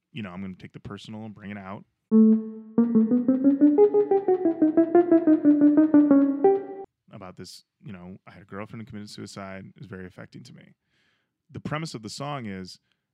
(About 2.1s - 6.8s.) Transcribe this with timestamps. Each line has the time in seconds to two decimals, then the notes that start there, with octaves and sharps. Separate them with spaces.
2.12 A3
2.78 A#3
2.95 A3
3.11 B3
3.28 C4
3.44 C#4
3.61 D4
3.78 G#4
3.94 G#4
4.11 G4
4.28 F#4
4.45 E4
4.62 D#4
4.77 E4
4.95 F4
5.12 E4
5.27 D#4
5.45 D4
5.61 D4
5.77 D#4
5.94 D4
6.11 C#4
6.44 G4